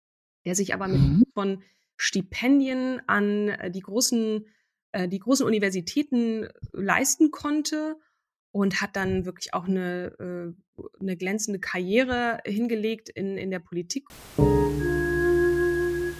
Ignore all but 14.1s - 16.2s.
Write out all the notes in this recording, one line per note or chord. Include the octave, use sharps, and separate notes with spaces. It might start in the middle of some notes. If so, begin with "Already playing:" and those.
C2 D3 G#4 A#5
F4 G#6